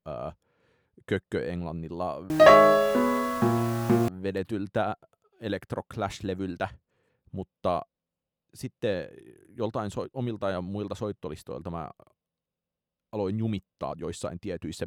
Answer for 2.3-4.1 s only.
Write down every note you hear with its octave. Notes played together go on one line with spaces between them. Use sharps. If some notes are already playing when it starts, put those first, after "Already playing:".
Already playing: D#3
D#5
G#3 C#5 E5
B3
A#2
A#2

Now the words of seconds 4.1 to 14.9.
vedetyltä Electro Clash-levyltä, mutta sitten joltain so- omilta ja muilta soittolistoilta mä aloin jumittaa joissain tietyissä